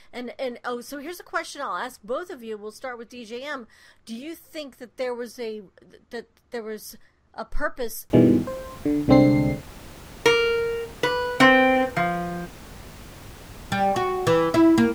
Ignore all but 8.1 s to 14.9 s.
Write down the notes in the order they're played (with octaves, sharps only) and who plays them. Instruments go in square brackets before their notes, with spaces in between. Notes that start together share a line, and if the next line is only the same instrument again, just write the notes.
[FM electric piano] G2 B2 D#3 E3 G3 G#3
C5
D3
C2 D3 G#3 C4 D4 C7
[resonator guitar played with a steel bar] A#4
B4
C4
F3
[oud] G3
F#4
E3
E4
A#3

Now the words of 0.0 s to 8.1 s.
And and oh, so here's a question I'll ask both of you. We'll start with DJM. Do you think that there was a that there was a purpose